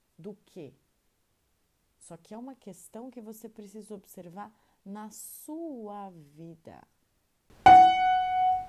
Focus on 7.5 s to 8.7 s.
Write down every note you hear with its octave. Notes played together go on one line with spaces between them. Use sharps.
F#5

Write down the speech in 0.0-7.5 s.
Do que? Só que é uma questão que você precisa observar na sua vida.